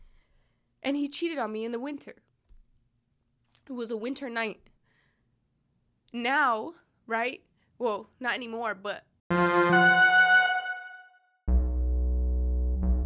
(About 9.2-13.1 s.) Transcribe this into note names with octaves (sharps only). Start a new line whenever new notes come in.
F3
F#5
B1
B1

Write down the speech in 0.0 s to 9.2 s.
And he cheated on me in the winter. It was a winter night. Now, right? Well, not anymore, but